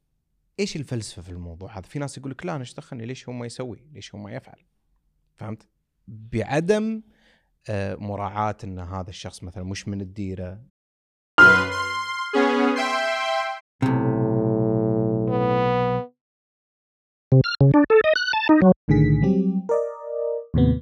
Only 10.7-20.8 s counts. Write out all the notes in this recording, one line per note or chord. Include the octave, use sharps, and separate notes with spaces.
F#2 B4 C6 F6
C6
B3 C#4 G#4
E5 G5 C6
B1 A2 C3
B3
C3
F6
C#3
D4
A4
D#5
F#6
A5
D#4
F#3
B1 A2 D3 D#3 G#4 B6
F#3 G3 C4 G4
A#4 D5 D#5
D#2 A2 C3 B3